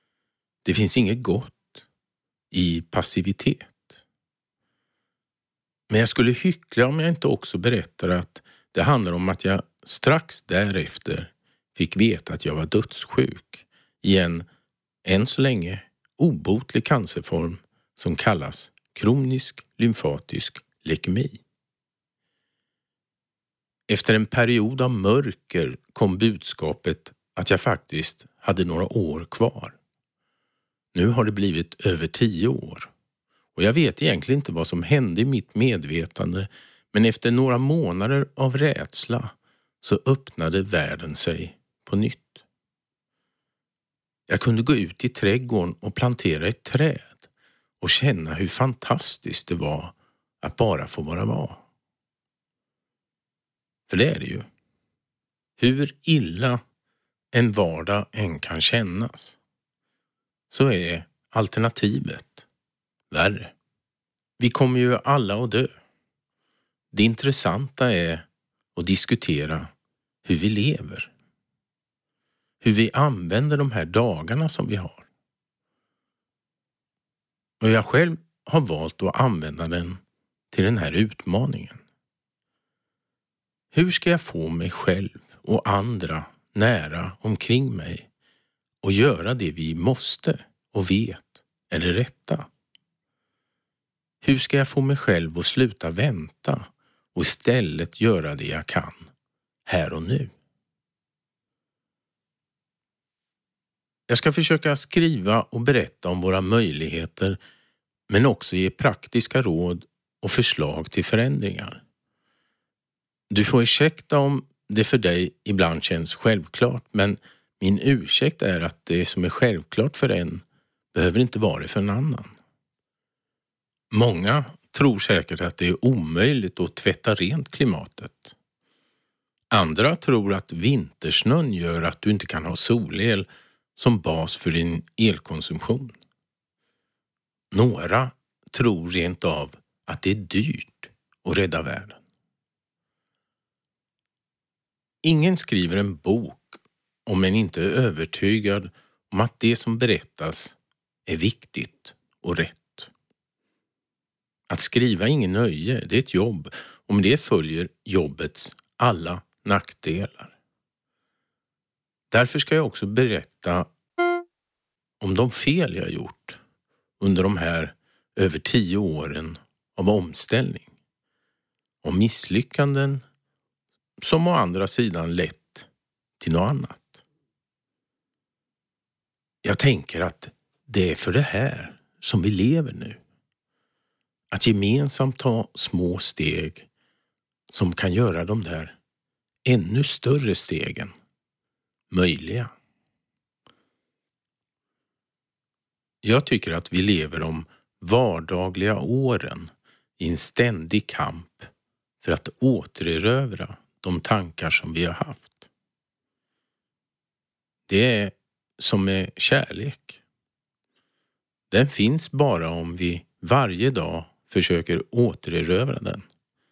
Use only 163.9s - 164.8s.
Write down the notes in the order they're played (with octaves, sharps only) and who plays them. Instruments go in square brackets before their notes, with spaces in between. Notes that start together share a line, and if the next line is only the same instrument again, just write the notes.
[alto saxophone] F4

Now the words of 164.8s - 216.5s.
om de fel jag gjort under de här över tio åren av omställning. Om misslyckanden som å andra sidan lett till något annat. Jag tänker att det är för det här som vi lever nu. Att gemensamt ta små steg som kan göra de där ännu större stegen möjliga. Jag tycker att vi lever de vardagliga åren i en ständig kamp för att återerövra de tankar som vi har haft. Det är som med kärlek. Den finns bara om vi varje dag försöker återerövra den